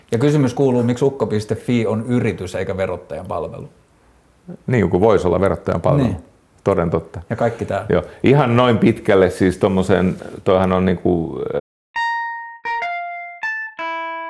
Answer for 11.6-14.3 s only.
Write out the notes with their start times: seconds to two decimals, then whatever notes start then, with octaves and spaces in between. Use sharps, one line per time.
11.96 A#5
12.65 A#4
12.82 F5
13.43 A5
13.79 E4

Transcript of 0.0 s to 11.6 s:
Ja kysymys kuuluu, miksi ukko.fi on yritys eikä verottajan palvelu? Niin kuin voisi olla verottajan palvelu. Niin. Toden totta. Ja kaikki tämä. Joo. Ihan noin pitkälle, siis tuommoisen, toihan on niinku